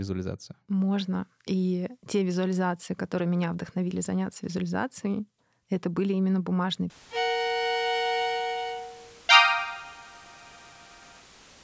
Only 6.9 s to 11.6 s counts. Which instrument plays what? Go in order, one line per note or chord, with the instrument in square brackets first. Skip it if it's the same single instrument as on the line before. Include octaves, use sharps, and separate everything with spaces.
[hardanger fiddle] A#4 F#5
[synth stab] F5 G5 A#5 D6 D#6 F6